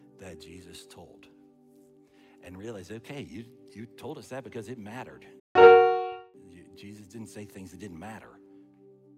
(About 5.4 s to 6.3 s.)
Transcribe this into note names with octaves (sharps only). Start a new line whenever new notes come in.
F#4 A#4